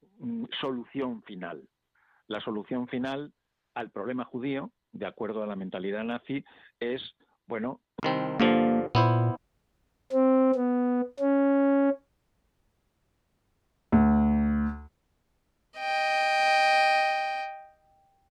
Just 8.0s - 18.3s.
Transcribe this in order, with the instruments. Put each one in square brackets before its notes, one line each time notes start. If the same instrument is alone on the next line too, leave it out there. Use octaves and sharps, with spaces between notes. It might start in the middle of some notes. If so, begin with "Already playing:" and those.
[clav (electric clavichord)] C2 D#3 C4
[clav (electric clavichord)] G2 D3 F3 [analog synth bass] A#3
[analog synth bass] A#2 [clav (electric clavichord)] B3 E4 C5
[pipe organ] C4
B3
C#4
[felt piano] D2
[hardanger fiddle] D#5 G5